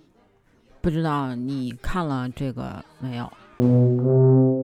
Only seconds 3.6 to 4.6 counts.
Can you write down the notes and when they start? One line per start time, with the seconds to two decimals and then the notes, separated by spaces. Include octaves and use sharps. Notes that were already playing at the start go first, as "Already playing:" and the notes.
Already playing: B2
4.01 C3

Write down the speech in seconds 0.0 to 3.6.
不知道你看了这个没有？